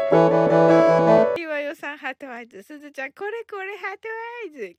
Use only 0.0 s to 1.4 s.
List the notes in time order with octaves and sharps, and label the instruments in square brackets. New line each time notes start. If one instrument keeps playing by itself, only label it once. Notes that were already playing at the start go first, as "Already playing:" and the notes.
Already playing: [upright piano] C#5 E5
[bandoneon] E3 [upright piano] A4 C#5
[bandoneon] E3 [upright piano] B4 D5
[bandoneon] E3 [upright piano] B4 D5
[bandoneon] E4 [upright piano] C#5 E5
[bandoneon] E3
[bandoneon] A3 [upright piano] B4 D5